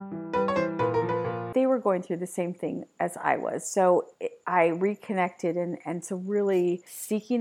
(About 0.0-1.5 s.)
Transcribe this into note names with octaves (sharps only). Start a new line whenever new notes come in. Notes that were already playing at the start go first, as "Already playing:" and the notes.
Already playing: G3
E3
G3 B4
C#5
E3 C5
A#2 B4
A#4
F3
B4
A#2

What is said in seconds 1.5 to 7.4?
they were going through the same thing as I was. So I reconnected. And, and so, really seeking